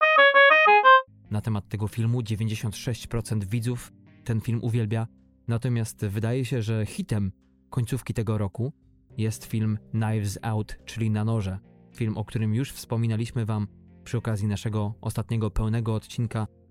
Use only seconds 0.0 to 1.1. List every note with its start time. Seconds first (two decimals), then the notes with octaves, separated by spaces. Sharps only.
0.01 D#5
0.18 C#5
0.34 C#5
0.50 D#5
0.67 G#4
0.84 C5